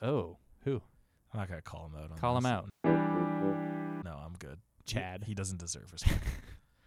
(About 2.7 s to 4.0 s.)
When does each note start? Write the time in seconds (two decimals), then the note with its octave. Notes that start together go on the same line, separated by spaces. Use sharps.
2.84 E2 E3 G3 D4 G4
3.13 F2
3.41 G2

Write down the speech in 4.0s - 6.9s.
No, I'm good. Chad. He, he doesn't deserve respect.